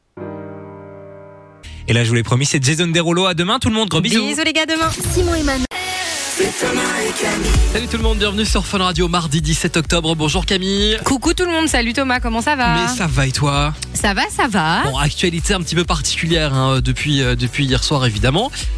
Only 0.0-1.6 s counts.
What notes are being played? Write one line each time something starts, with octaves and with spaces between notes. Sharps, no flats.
G2 D#3 G3